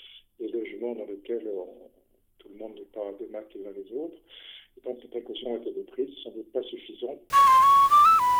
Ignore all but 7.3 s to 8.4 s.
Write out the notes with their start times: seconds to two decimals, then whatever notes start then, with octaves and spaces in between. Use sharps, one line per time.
7.33 C#6
7.47 C6
7.63 C#6
7.91 D6
8.05 E6
8.19 B5